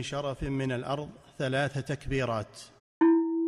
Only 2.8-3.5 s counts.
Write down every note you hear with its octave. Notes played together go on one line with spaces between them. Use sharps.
E4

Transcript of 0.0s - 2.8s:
شرف من الأرض ثلاث تكبيرات.